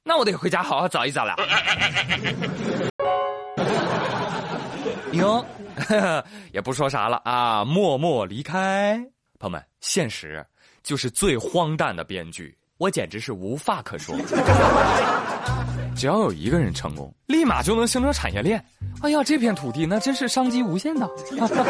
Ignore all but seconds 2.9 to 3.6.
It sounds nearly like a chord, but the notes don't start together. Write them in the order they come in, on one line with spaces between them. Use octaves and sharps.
C#5 G#4 F#5 C6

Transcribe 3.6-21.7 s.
哟，也不说啥了啊，默默离开。朋友们，现实就是最荒诞的编剧。我简直是无话可说。只要有一个人成功，立马就能形成产业链。哎呀，这片土地那真是商机无限的。